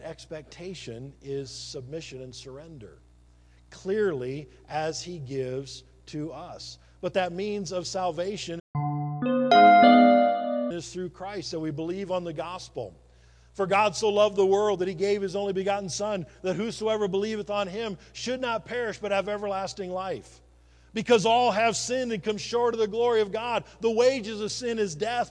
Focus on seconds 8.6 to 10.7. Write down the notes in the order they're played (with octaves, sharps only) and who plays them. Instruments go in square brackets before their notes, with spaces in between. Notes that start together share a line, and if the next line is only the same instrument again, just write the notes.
[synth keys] D3
B3 C5
[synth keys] G#3 D#4 G#4 [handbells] F5
[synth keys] B3 D5 D#5